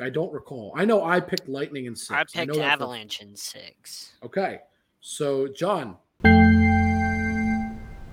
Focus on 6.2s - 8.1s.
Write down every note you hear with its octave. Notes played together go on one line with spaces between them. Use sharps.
F2 A3 G5 G6 C7